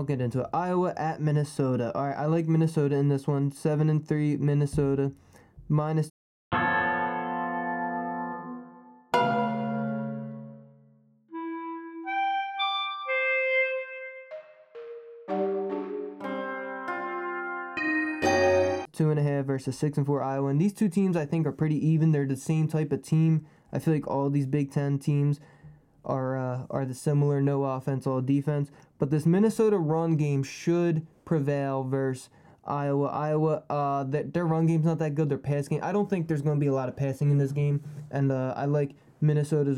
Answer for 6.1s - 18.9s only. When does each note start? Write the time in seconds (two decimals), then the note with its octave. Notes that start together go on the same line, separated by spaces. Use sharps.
6.53 F3 B3 A4 C#5
9.14 C#3 A3 B4 F5
11.31 E4
12.06 G5
12.59 D6
13.08 C5
14.31 D#5
14.75 A#4
15.28 G3 D#4 G4 D5 F#5
15.70 D4 F#4 G#4
16.20 G3 C4
16.88 F4
17.77 D#4
18.22 F#2 F#3 C#4 D#4 G5